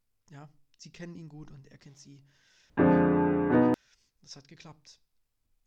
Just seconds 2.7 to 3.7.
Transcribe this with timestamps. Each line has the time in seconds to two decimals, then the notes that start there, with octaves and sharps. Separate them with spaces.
2.77 F2 D3 F3 G#3
3.50 B2 B3 D#4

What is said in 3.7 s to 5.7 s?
Das hat geklappt.